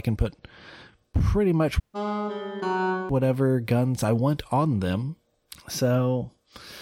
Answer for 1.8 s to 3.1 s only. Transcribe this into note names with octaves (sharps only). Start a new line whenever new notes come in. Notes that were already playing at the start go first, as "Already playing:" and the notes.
G#3
G3
F#3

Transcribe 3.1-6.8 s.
whatever guns I want on them. So